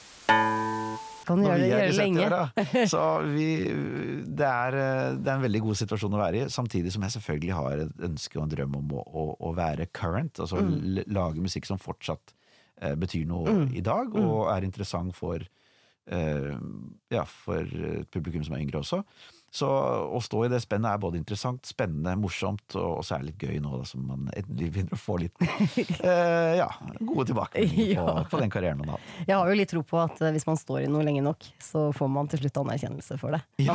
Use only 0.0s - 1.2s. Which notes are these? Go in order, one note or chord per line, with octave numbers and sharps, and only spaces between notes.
A2